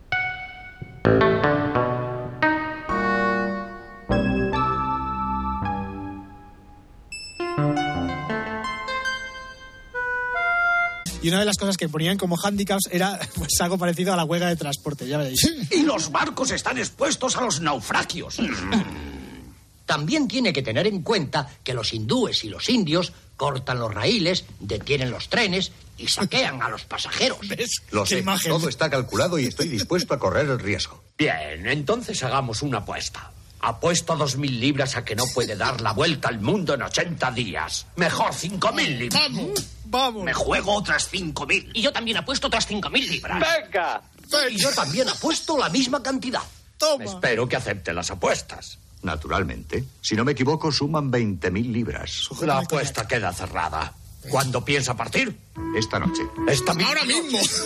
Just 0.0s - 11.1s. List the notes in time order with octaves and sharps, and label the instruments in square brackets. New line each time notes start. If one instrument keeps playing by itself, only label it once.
[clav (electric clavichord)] F#5
A1
A3
D3
B2
D#4
[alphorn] A#2 [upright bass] G3 [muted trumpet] F#4 [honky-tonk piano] C#6
[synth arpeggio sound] B1 A#2 G3 C4 G#6 E7
C2 A5 D6 E6
G2 G#5
[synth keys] E7
F4
D3
F#5
F2
C5
A3
A3
C6
C5
G6
[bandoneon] B4
F5